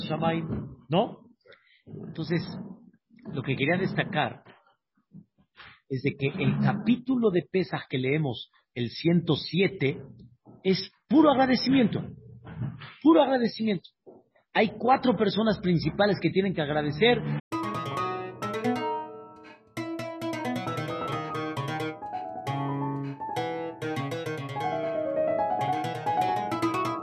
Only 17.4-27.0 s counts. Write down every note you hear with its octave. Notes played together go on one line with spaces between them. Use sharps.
E4 D#6
G#3 C#6
E3 D#6
C#3
C#6
F#3 D#6
G#3 E6
A3
B3
D#4
E4
E4
E4
D#4
B3
F#3
E3 E6
D#3
E3 D#6
E6
C#3
D#3 D#6
D#6
D#3 C#6
C#3 B5
D#3
D#3
G#5
F#5
E5
F#5
C#3 G#5
A5
B5
A5
A5
G#5
E3 F#5
D#3
C#3
E3
D#3
C#3
C#3
G#5
D#3 F#5
E5
E5
D#5
C#5
D#5
E5
G#5
F#5
C#3 G#5
D#3 F#5
E3
D#3
E3 G#5
F#3 F#5
G#5
G#3
E4 E6
E4 D#6
F#4 C#6
E4 D#6